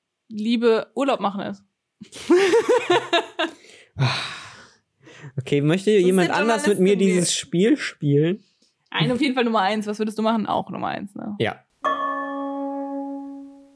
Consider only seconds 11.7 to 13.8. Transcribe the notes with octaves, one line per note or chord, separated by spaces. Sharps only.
C#4 D#5 C#6 D6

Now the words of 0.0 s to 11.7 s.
liebe, Urlaub machen ist? Okay, möchte ist jemand der anders mit mir dieses Spiel spielen? Ein auf jeden Fall Nummer eins. Was würdest du machen? Auch Nummer eins, ne? Ja.